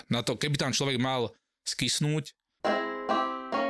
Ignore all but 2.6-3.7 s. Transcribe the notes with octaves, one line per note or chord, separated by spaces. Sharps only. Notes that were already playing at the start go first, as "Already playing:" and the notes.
G#3 C4 E4 A4 C5
C4 E4 G4
A#3 C#4